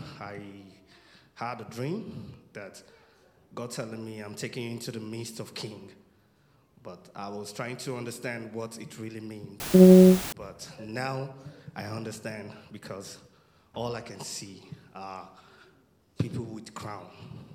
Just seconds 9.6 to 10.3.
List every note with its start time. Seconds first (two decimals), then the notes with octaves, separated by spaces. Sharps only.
9.74 F#3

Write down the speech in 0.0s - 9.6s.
I had a dream that God telling me, I'm taking you into the midst of king. But I was trying to understand what it really means.